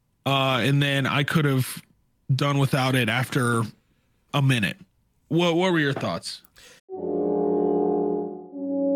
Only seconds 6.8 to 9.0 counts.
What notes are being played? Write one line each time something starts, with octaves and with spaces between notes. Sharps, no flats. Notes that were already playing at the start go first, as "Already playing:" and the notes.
F#2 F3 G#3 D4 F#4
G#2 F#3 C#4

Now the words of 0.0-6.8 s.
Uh, and then I could have done without it after a minute. What what were your thoughts?